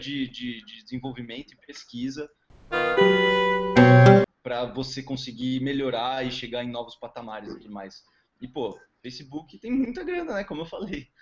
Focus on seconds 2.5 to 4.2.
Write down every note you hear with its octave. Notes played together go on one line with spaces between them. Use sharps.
D#3 B3 F4
F#3 G4 B4
B2 C4 C#5
G3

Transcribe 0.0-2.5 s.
de, de, de desenvolvimento e pesquisa